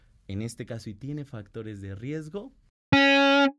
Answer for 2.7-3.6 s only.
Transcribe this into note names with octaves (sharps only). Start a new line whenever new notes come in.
C#4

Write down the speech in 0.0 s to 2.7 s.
en este caso y tiene factores de riesgo,